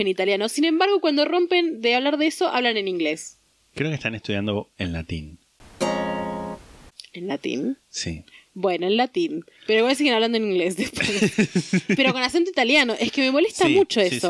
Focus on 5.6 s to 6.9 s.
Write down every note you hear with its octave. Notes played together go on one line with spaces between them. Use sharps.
F2 G#3 C#4 A#5